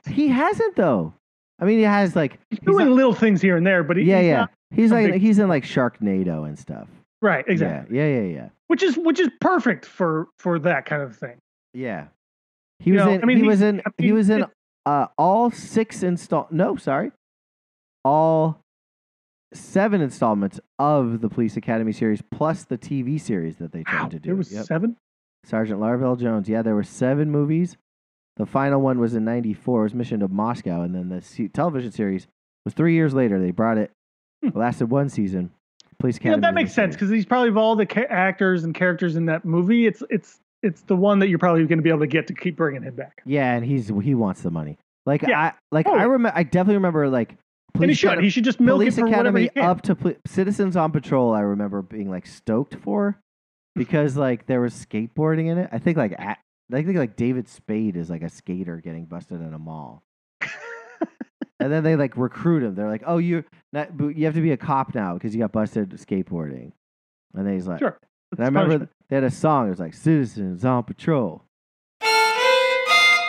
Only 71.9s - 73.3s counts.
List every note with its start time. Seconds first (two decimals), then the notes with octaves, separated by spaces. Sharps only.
72.01 A4 F6
72.36 B4 C5
72.86 F5 D#6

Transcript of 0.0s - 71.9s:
He hasn't though. I mean, he has like He's he's doing not- little things here and there, but he, yeah, he's yeah. he's like big- he's in like Sharknado and stuff. right, exactly. Yeah, yeah, yeah, yeah. Which is which is perfect for for that kind of thing. Yeah. He You was know, in. I mean, he he- was in. I he was in uh, all six install. No, sorry, all seven installments of the Police Academy series plus the TV series that they tried Wow, to do. there was Yep. seven. Sergeant Larvell Jones. Yeah, there were seven movies. The final one was in '94. It was Mission to Moscow, and then the television series was three years later. They brought it. It lasted one season. Police Academy. that makes sense because he's probably of all the ca- actors and characters in that movie. It's it's it's the one that you're probably going to be able to get to keep bringing him back. Yeah, and he's he wants the money. Like Yeah. I like Oh, I remember. I definitely remember like. police and he should. Academy- He should just milk Police it for Academy up to pl- Citizens on Patrol. I remember being like stoked for because like there was skateboarding in it. I think like I think like David Spade is like a skater getting busted in a mall, and then they like recruit him. They're like, "Oh, you not, you have to be a cop now because you got busted skateboarding," and then he's like, Sure. and I remember they had a song. It was like "Citizens on Patrol,"